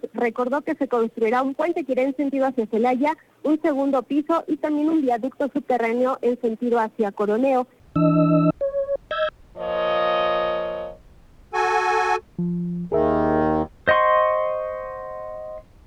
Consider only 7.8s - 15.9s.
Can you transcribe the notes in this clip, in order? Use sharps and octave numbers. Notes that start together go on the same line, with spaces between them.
E3 D4 D#5 E6
C#5
D#5 E6 G6 G#6 A#6
A#2 F3 C#5 D#5
F#4 A4 G#5
F3
D#2 D#3 G#4 A#4 E5
C5 D#5 F#5 C6 C#6